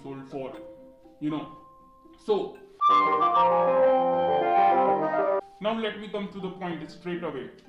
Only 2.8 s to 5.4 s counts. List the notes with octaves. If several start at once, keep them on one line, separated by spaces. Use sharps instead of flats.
D6
G2 C6
D#3
F4 D6
F3 A#5
G3 G#5
C4
C4 G5
F3
G2 G5
D3
F4
G3
C4
D#3
D#4 D#5
F5
G3 D5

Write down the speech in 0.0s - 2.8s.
sold for you know. So